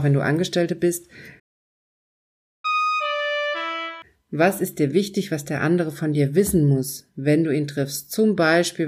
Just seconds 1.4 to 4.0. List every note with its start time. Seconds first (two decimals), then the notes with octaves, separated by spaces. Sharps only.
2.65 D#6
3.01 D5
3.55 E4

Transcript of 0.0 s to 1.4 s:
auch wenn du Angestellte bist,